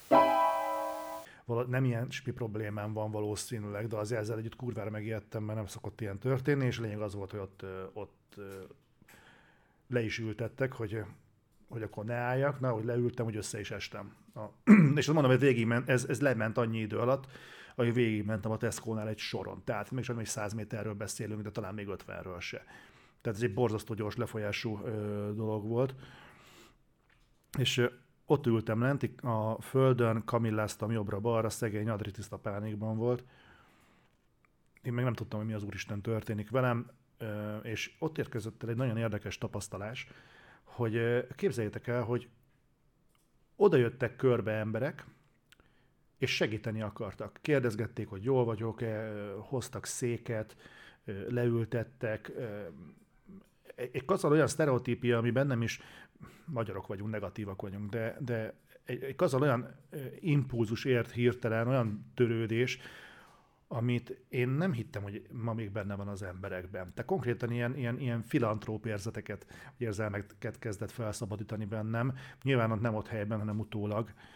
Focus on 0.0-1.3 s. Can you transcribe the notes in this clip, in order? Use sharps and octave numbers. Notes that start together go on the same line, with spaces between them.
D#4 C#5 E5 G5 G#5 B5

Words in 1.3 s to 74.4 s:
vala, nem ilyen spi problémám van valószínűleg, de azért ezzel együtt kurvára megijedtem, mert nem szokott ilyen történni, és lényeg az volt, hogy ott, ott le is ültettek, hogy hogy akkor ne álljak, na, hogy leültem, hogy össze is estem. A, és azt mondom, hogy végigment, ez, ez lement annyi idő alatt, hogy végigmentem a Tesco-nál egy soron. Tehát még csak 100 méterről beszélünk, de talán még 50-ről se. Tehát ez egy borzasztó gyors lefolyású ö, dolog volt. És ö, ott ültem lent, a földön, kamilláztam jobbra-balra, szegény Adri tiszta pánikban volt. Én meg nem tudtam, hogy mi az Úristen történik velem, ö, és ott érkezett el egy nagyon érdekes tapasztalás, hogy képzeljétek el, hogy oda jöttek körbe emberek, és segíteni akartak. Kérdezgették, hogy jól vagyok-e, hoztak széket, leültettek. Egy kazal olyan sztereotípia, ami bennem is, magyarok vagyunk, negatívak vagyunk, de, de egy, egy kazal olyan impulzus ért hirtelen, olyan törődés, amit én nem hittem, hogy ma még benne van az emberekben. Te konkrétan ilyen, ilyen, ilyen filantróp érzeteket, érzelmeket kezdett felszabadítani bennem. Nyilván ott nem ott helyben, hanem utólag.